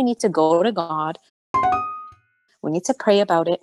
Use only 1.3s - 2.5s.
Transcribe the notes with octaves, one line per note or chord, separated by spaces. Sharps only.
C6
F#5
D#6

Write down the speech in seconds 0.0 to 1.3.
need to go to God.